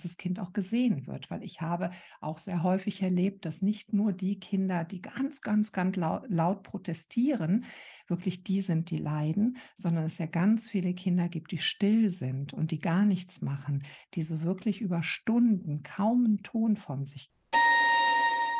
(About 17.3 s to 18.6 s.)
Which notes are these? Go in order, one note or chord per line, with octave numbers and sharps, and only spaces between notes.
A#5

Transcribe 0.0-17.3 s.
das Kind auch gesehen wird. Weil ich habe auch sehr häufig erlebt, dass nicht nur die Kinder, die ganz, ganz, ganz laut, laut protestieren, wirklich die sind, die leiden, sondern es ja ganz viele Kinder gibt, die still sind und die gar nichts machen, die so wirklich über Stunden kaum einen Ton von sich